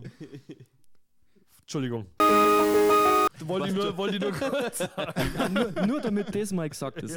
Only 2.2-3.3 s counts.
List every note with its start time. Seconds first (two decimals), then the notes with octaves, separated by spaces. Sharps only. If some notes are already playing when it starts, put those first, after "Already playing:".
Already playing: D#4 G#4 D#6
2.29 G#3
2.45 G#3
2.59 D#4
2.74 G#4
2.89 D#4 D#6
3.05 F#4